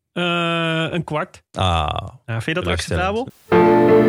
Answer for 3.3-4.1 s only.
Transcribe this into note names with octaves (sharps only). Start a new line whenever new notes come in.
B2 F3 A3 B3 D4 A4
A3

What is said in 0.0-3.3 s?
Eh, een kwart. Ah, Nou, vind je dat acceptabel?